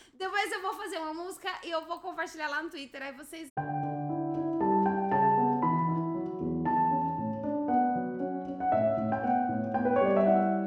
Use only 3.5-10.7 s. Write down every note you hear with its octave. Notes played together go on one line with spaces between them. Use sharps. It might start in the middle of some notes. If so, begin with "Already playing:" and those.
D3 G5
D3
E4
E4
G3 A5
G3 G5
C#3 A5
B3
E3 B5
E4
F#3
E2
E3 A5
C#4
A2
D4
B3 F#5
F#3
C#4
C#4
F#5
A2 E5
A2
G5
B3 F#5
A2
B3 G5
B4
C#5
G3 D5
E5
E4 F#5